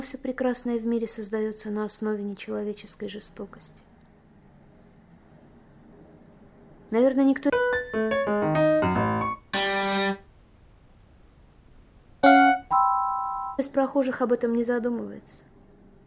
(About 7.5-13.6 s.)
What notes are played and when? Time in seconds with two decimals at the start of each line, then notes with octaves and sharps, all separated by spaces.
7.52 B4
7.73 A6
7.93 A3
8.11 C#5
8.27 G#3
8.42 D#3
8.55 D#4
8.82 F#2
8.95 A1
9.21 C#6
9.54 G3
12.24 C#4 F5 F#5
12.71 G5 B5 C6 E6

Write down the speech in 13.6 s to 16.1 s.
из прохожих об этом не задумывается.